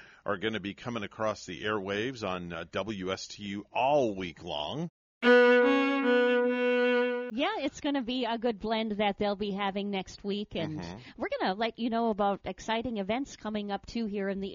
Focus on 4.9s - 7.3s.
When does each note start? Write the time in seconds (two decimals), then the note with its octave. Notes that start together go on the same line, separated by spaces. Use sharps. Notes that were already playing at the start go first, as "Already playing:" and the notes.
5.23 B3
5.63 C#4
6.04 B3
6.44 B3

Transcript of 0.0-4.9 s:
are going to be coming across the airwaves on uh, WSTU all week long.